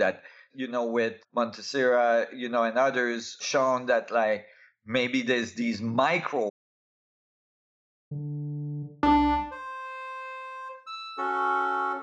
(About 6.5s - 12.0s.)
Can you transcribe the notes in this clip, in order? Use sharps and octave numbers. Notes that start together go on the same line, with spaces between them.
D3
C2 D4
C5
E6
C#4 F#4 A4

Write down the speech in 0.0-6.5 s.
that, you know, with Maldacena, you know, and others shown that like maybe there's these micro